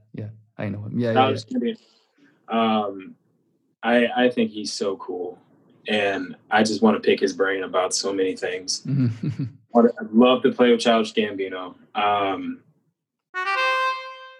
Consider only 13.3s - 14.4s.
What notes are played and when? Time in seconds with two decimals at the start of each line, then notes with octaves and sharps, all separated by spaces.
13.35 F#4
13.46 G4
13.56 C5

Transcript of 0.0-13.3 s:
Yeah. I know him. Yeah. yeah, Childish Gambino. Um, I I think he's so cool, and I just want to pick his brain about so many things. yeah. I'd love to play with Childish Gambino. Um,